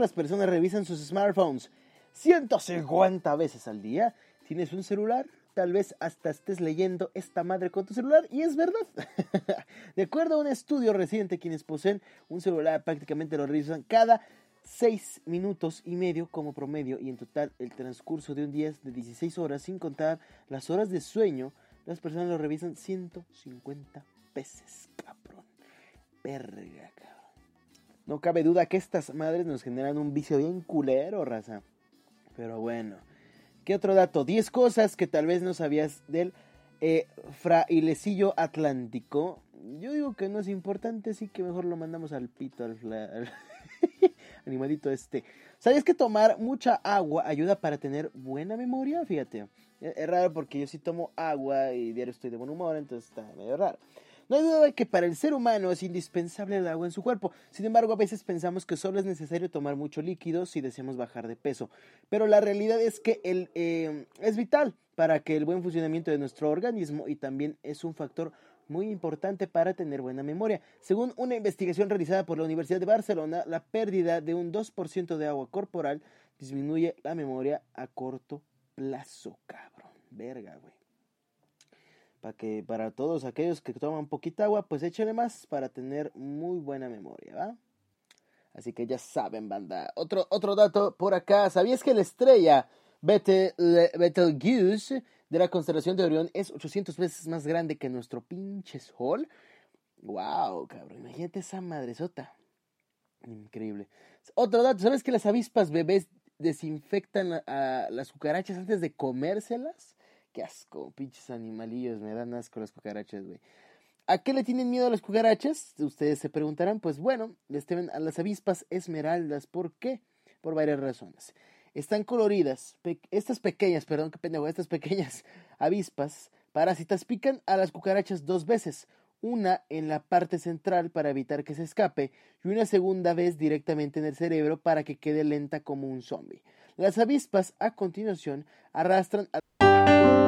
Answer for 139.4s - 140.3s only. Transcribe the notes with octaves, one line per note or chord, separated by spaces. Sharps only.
G2 G4
D4
G3 C4